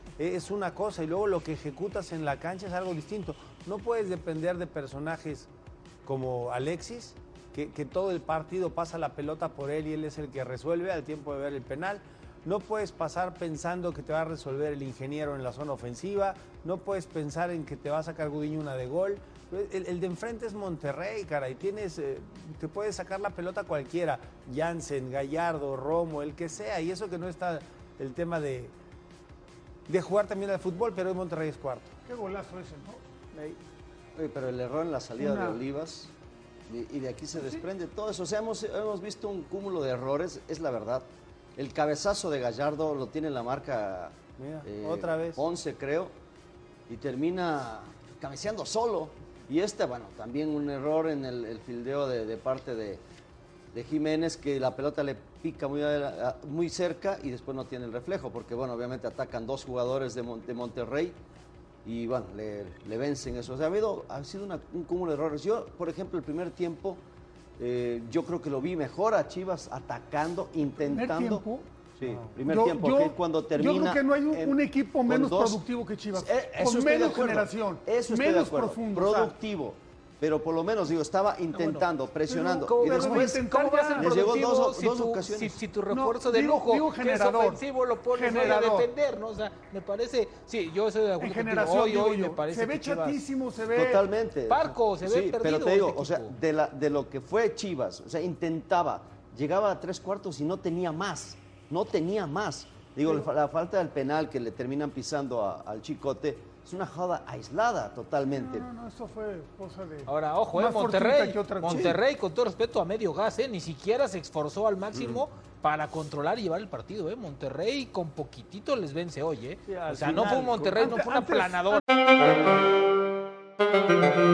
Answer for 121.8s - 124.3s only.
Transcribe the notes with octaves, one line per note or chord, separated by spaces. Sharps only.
C4
C4
D3
D#3
G3
G#3
G3
F3
D3
F3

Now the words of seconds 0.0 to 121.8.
eh, es una cosa y luego lo que ejecutas en la cancha es algo distinto. No puedes depender de personajes como Alexis, que, que todo el partido pasa la pelota por él y él es el que resuelve al tiempo de ver el penal. No puedes pasar pensando que te va a resolver el ingeniero en la zona ofensiva. No puedes pensar en que te va a sacar Gudiño una de gol. El, el de enfrente es Monterrey, cara, y tienes, eh, te puede sacar la pelota cualquiera. Jansen, Gallardo, Romo, el que sea. Y eso que no está el tema de, de jugar también al fútbol, pero hoy Monterrey es cuarto. Qué golazo ese, ¿no? Oye, pero el error en la salida Una- de Olivas y, y de aquí se desprende todo eso. O sea, hemos, hemos visto un cúmulo de errores, es la verdad. El cabezazo de Gallardo lo tiene en la marca Mira, otra vez. 11, creo, y termina cabeceando solo. Y este, bueno, también un error en el, el fildeo de, de parte de, de Jiménez, que la pelota le pica muy, muy cerca y después no tiene el reflejo, porque, bueno, obviamente atacan dos jugadores de, Mon- de Monterrey y, bueno, le, le vencen eso. O sea, ha, habido, ha sido una- un cúmulo de errores. Yo, por ejemplo, el primer tiempo, eh, yo creo que lo vi mejor a Chivas atacando, intentando. Sí, primer Yo- tiempo, yo- que cuando termina. Yo creo que no hay un, en- un equipo menos dos- productivo que Chivas. Eh, eso con menos generación. Eso menos profundo. o sea, Productivo. Pero por lo menos, digo, estaba intentando, presionando. ¿cómo y después, ¿Cómo va a ser? Les llegó dos- si, dos tu, ocasiones. si, si tu refuerzo de digo- lujo, digo que es generador. ofensivo, lo pones a Generador. defender, ¿no? O sea, me parece... Sí, yo estoy de acuerdo en generación, Hoy, hoy yo. me parece se ve chatísimo, se ve... Totalmente. Parco, se ve sí, perdido Pero te digo, este o sea, equipo. de, la, de lo que fue Chivas, o sea, intentaba, llegaba a tres cuartos y no tenía más, no tenía más. Digo, la, fa- la falta del penal que le terminan pisando a- al Chicote es una jugada aislada totalmente. No, no, no, eso fue cosa de... Ahora, ojo, eh, Monterrey. Monterrey, con todo respeto a medio gas, eh, ni siquiera se esforzó al máximo para controlar y llevar el partido. Eh. Monterrey con poquitito les vence hoy. Eh. Sí, o sea, no fue un Monterrey, no fue una antes- planadora.